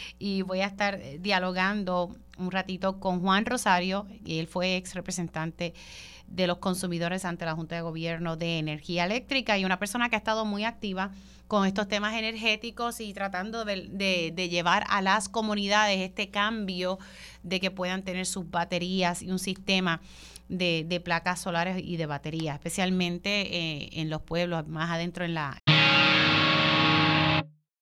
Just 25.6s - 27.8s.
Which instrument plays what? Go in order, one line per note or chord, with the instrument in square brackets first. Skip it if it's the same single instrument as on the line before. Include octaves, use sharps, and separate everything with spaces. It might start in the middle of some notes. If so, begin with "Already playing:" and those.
[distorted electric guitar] D#3 C#4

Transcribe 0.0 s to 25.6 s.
y voy a estar dialogando un ratito con Juan Rosario, él fue ex representante de los consumidores ante la Junta de Gobierno de Energía Eléctrica y una persona que ha estado muy activa con estos temas energéticos y tratando de, llevar a las comunidades este cambio de que puedan tener sus baterías y un sistema de, placas solares y de baterías, especialmente eh, en los pueblos, más adentro en la,